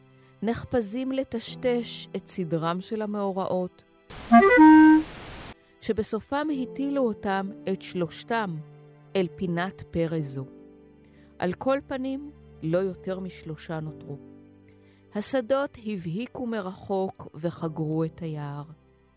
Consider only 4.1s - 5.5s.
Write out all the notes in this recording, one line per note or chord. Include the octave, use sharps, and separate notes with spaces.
A#3
G4
B4
D#4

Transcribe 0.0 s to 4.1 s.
נחפזים לטשטש את סדרם של המאורעות,